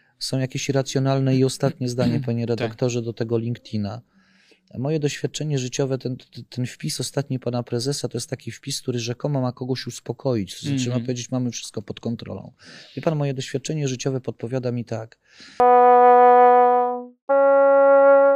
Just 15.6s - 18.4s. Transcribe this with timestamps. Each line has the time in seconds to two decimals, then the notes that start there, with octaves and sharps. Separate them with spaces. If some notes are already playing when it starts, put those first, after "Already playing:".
Already playing: B3
17.29 C#4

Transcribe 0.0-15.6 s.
są jakieś racjonalne. I ostatnie zdanie, panie tak. redaktorze, do tego LinkedIna. Moje doświadczenie życiowe, ten, ten wpis ostatni pana prezesa, to jest taki wpis, który rzekomo ma kogoś uspokoić. To znaczy, mm -hmm. powiedzieć, mamy wszystko pod kontrolą. Wie pan, moje doświadczenie życiowe podpowiada mi tak.